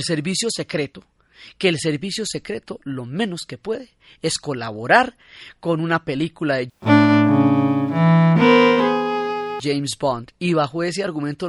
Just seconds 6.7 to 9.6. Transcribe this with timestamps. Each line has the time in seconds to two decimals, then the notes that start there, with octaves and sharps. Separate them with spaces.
6.83 A2 D4
7.26 C#3
7.92 E3
8.38 B3 A#4 C5
8.83 G#4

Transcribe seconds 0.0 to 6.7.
servicio secreto, que el servicio secreto lo menos que puede es colaborar con una película de